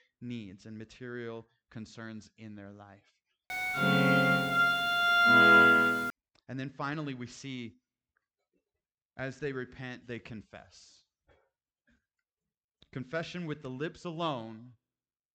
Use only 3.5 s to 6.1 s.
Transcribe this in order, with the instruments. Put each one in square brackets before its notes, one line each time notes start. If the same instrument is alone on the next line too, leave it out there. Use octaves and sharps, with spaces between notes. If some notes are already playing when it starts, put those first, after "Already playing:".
Already playing: [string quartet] F#5
C#3 F#3 A3 C4 F5
F5
B2 G#3 B3 E4